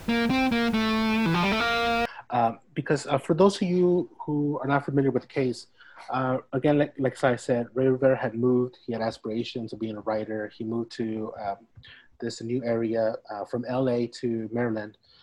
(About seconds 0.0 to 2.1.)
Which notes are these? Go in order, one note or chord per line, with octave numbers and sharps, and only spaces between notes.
A#3
C4
A#3
A3
E3
F3
G3
A3
A#3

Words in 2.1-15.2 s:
um, because uh, for those of you who are not familiar with the case uh, again like, like i said rey rivera had moved he had aspirations of being a writer he moved to um, this new area uh, from la to maryland